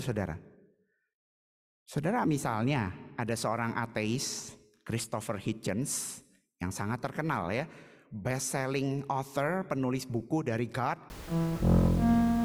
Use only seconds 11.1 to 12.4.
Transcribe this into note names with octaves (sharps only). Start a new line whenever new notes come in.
E3
F1
A#3